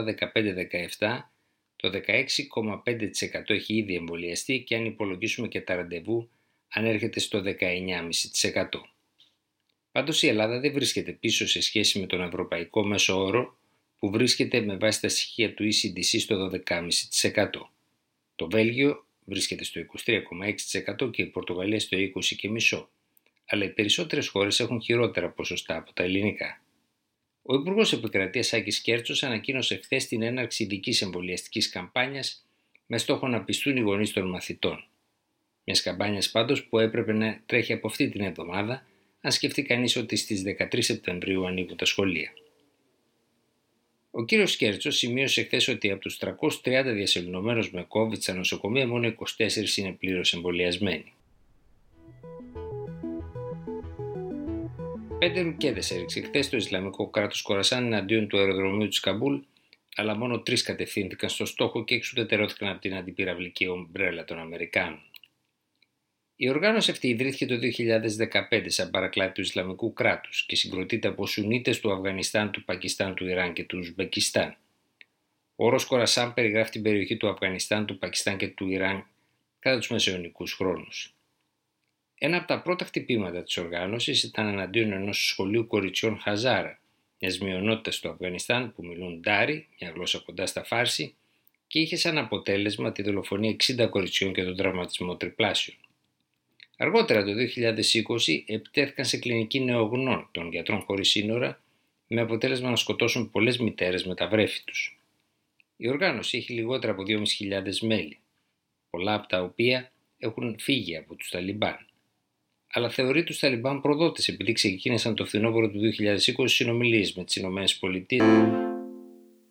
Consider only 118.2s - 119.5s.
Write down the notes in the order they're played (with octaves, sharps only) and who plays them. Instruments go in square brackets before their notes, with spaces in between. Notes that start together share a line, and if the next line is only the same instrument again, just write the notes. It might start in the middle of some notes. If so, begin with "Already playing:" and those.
Already playing: [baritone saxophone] A2 [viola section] A3 C4 F4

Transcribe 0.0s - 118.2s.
15-17 το 16,5% έχει ήδη εμβολιαστεί και αν υπολογίσουμε και τα ραντεβού ανέρχεται στο 19,5%. Πάντως η Ελλάδα δεν βρίσκεται πίσω σε σχέση με τον ευρωπαϊκό μέσο όρο που βρίσκεται με βάση τα στοιχεία του ECDC στο 12,5%. Το Βέλγιο βρίσκεται στο 23,6% και η Πορτογαλία στο 20,5%. Αλλά οι περισσότερες χώρες έχουν χειρότερα ποσοστά από τα ελληνικά. Ο Υπουργός Επικρατείας Άκης Κέρτσος ανακοίνωσε χθες την έναρξη ειδικής εμβολιαστικής καμπάνιας με στόχο να πιστούν οι γονείς των μαθητών. Μιας καμπάνιας πάντως που έπρεπε να τρέχει από αυτή την εβδομάδα, αν σκεφτεί κανείς ότι στις 13 Σεπτεμβρίου ανοίγουν τα σχολεία. Ο κύριος Κέρτσος σημείωσε χθες ότι από τους 330 διασωληνωμένους με COVID στα νοσοκομεία μόνο 24 είναι πλήρως εμβολιασμένοι. Πέντε ρουκέτες έριξε χθες το Ισλαμικό κράτος Κορασάν εναντίον του αεροδρομίου της Καμπούλ, αλλά μόνο τρεις κατευθύνθηκαν στο στόχο και εξουδετερώθηκαν από την αντιπυραυλική ομπρέλα των Αμερικάνων. Η οργάνωση αυτή ιδρύθηκε το 2015 σαν παρακλάτη του Ισλαμικού κράτους και συγκροτείται από Σουνίτες του Αφγανιστάν, του Πακιστάν, του Ιράν και του Ουσμπεκιστάν. Ο όρος Κορασάν περιγράφει την περιοχή του Αφγανιστάν, του Πακιστάν και του Ιράν κατά τους μεσαιωνικούς χρόνους. Ένα από τα πρώτα χτυπήματα της οργάνωσης ήταν εναντίον ενός σχολείου κοριτσιών Χαζάρα, μιας μειονότητας στο Αφγανιστάν που μιλούν Ντάρι, μια γλώσσα κοντά στα Φάρση, και είχε σαν αποτέλεσμα τη δολοφονία 60 κοριτσιών και τον τραυματισμό τριπλάσιων. Αργότερα το 2020 επιτέθηκαν σε κλινική νεογνών των γιατρών χωρίς σύνορα με αποτέλεσμα να σκοτώσουν πολλές μητέρες με τα βρέφη τους. Η οργάνωση έχει λιγότερα από 2.500 μέλη, πολλά από τα οποία έχουν φύγει από τους Ταλιμπάν αλλά θεωρεί τους Ταλιμπάν προδότες επειδή ξεκίνησαν το φθινόπωρο του 2020 συνομιλίες με τις ΗΠΑ